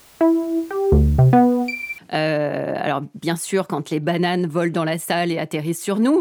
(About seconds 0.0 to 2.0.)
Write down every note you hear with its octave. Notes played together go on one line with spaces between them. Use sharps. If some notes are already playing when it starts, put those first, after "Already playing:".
E4
G4
D2
C3
B3
D7